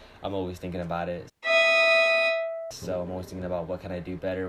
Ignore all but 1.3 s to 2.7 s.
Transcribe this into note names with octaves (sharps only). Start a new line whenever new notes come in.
E5 D#6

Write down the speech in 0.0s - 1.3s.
I'm always thinking about it.